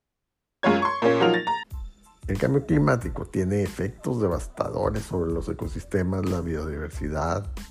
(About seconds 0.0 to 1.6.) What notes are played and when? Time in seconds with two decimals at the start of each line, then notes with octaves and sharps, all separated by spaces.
0.63 F#2 G#3 F4 C#5 G#6
0.82 C6 C#6
1.02 A#2 A#3 C#4
1.20 F3 F#3 D#4 F4 A#4 F7
1.34 A6 A#6
1.47 A#5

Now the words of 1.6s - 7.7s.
El cambio climático tiene efectos devastadores sobre los ecosistemas, la biodiversidad,